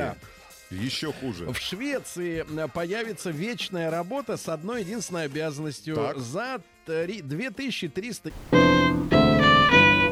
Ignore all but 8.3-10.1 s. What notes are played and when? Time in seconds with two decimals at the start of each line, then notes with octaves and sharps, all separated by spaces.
8.52 F2 C3 E3 B3 D4 C5
9.11 E1 D2 D3 A3 C4 E5
9.40 D5
9.70 G1 G2 E3 B3 B4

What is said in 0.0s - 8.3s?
Да. Еще хуже. В Швеции э, появится вечная работа с одной единственной обязанностью. Так. За три- 2300